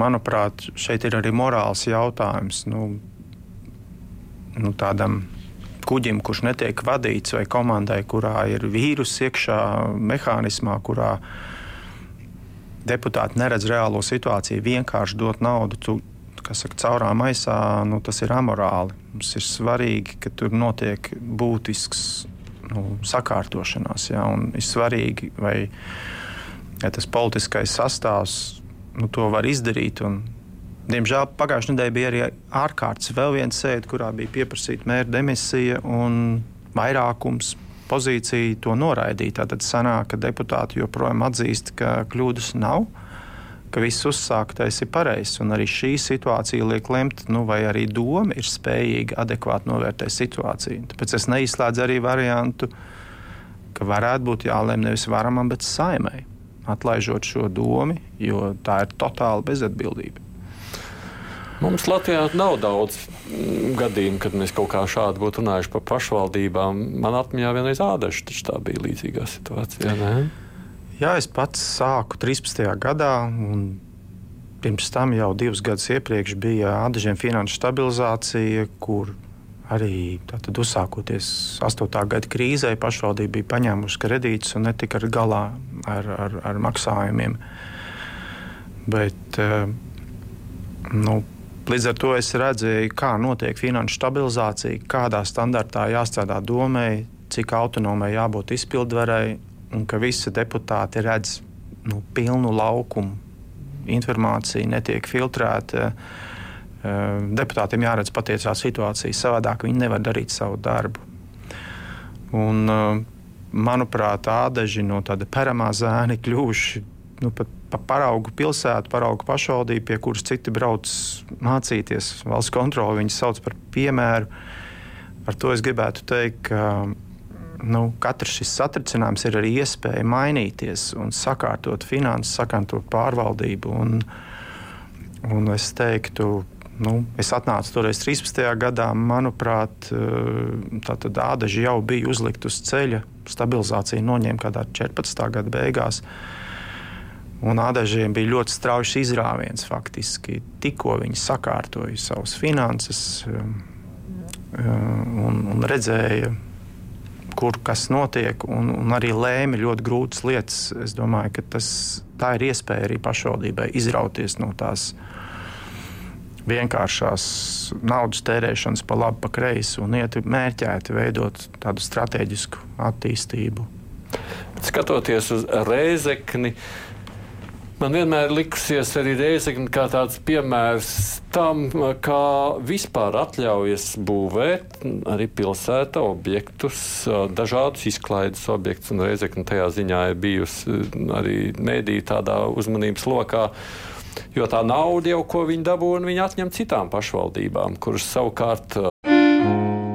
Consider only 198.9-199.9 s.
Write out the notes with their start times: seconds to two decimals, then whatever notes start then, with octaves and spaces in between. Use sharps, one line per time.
199.05 D4 F4
199.45 G#2